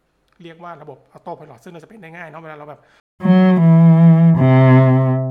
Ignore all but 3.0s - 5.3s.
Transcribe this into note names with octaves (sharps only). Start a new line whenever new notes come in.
F#3
E3
C3